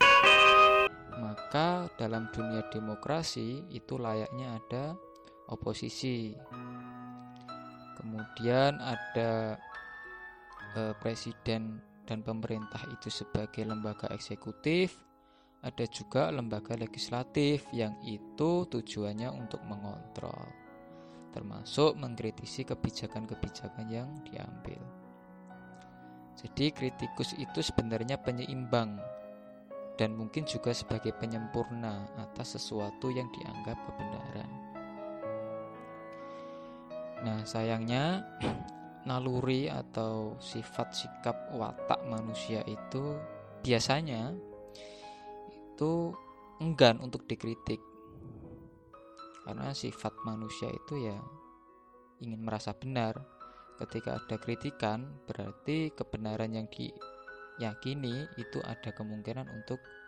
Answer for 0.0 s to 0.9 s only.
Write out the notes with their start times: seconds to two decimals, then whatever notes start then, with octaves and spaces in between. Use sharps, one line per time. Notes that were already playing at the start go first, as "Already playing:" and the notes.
0.01 B4 C#5
0.23 G4 C5 D#5